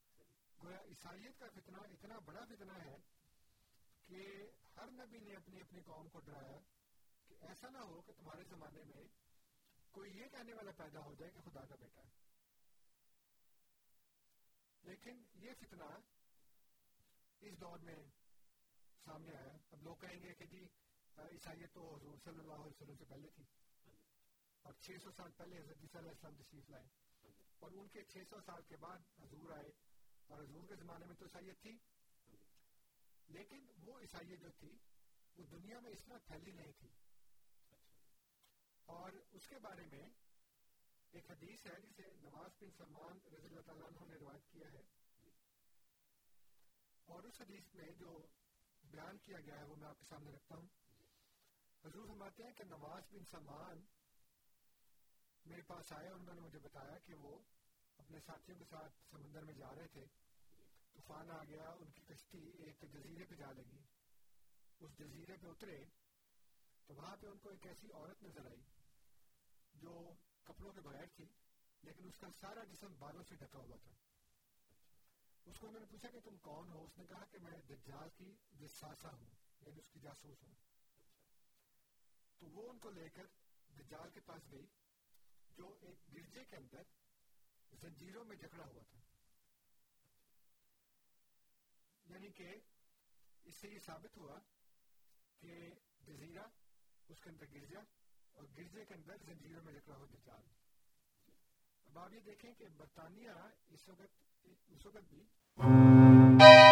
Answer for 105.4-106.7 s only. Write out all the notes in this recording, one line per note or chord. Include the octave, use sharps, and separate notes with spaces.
A2 C3
D#5 G5 B5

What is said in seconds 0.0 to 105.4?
گویا عیسائیت کا فتنہ اتنا بڑا فتنہ ہے کہ ہر نبی نے اپنی اپنی قوم کو ڈرایا کہ ایسا نہ ہو کہ تمہارے زمانے میں کوئی یہ کہنے والا پیدا ہو جائے کہ خدا کا بیٹا ہے۔ لیکن یہ فتنہ اس دور میں سامنے آیا۔ اب لوگ کہیں گے کہ جی عیسائیت تو حضور صلی اللہ علیہ وسلم سے پہلے تھی اور چھ سو سال پہلے حضرت عیسیٰ علیہ السلام تشریف لائے اور ان کے چھ سو سال کے بعد حضور آئے اور حضور کے زمانے میں تو عیسائیت تھی لیکن وہ عیسائیت جو تھی وہ دنیا میں اس طرح پھیلی نہیں تھی اور اس کے بارے میں ایک حدیث ہے جسے نواز بن سلمان رضی اللہ تعالیٰ عنہ نے روایت کیا ہے اور اس حدیث میں جو بیان کیا گیا ہے وہ میں آپ کے سامنے رکھتا ہوں حضور فرماتے ہیں کہ نواز بن سلمان میرے پاس آئے اور انہوں نے مجھے بتایا کہ وہ اپنے ساتھیوں کے ساتھ سمندر میں جا رہے تھے، طوفان آ گیا، ان کی کشتی ایک جزیرے پہ جا لگی۔ اس جزیرے پہ اترے تو وہاں پہ ان کو ایک ایسی عورت نظر آئی جو کپڑوں کے بغیر تھی، لیکن اس کا سارا جسم بالوں سے ڈھکا ہوا تھا۔ اس کو انہوں نے پوچھا کہ تم کون ہو؟ اس نے کہا کہ میں دجال کی جساسا ہوں یعنی اس کی جاسوس ہوں۔ تو وہ ان کو لے کر دجال کے پاس گئی، جو ایک گرجے کے اندر زنجیروں میں جکڑا ہوا تھا۔ یعنی کہ اس سے یہ ثابت ہوا کہ جزیرہ اس کے اندر گرجا اور گرجے کے اندر زنجیروں میں جکڑا ہو دجال۔ اب آپ یہ دیکھیں کہ برطانیہ اس وقت اس وقت بھی